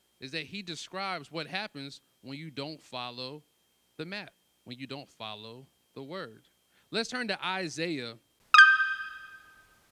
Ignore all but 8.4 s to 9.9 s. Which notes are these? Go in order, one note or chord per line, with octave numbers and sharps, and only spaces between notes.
D#6 G6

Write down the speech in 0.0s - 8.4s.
is that He describes what happens when you don't follow the map, when you don't follow the word. Let's turn to Isaiah